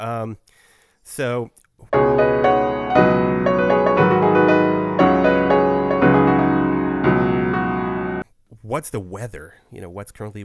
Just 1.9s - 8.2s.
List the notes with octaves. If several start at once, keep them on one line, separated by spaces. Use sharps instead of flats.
C#2 B2 G#3 G#4 C#5
B4 D#5
C#5 F#5
F#5
C#2 B2 F#3 B4 D#5
C#5
B4
G#4 C#5
C#5
G#2 D#3 F#3 F#4 B4
F#4
D#4 G#4
F#4 B4
B4 D#5
C#2 C#3 F#3 C#5 F#5
B4 D#5
G#4 C#5
C#5
C#2 C#3 F#3 F#4 B4
D#4 G#4
F#4
D#4
C#2 B2 F#3
F#4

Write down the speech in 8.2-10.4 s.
what's the weather? You know, what's currently?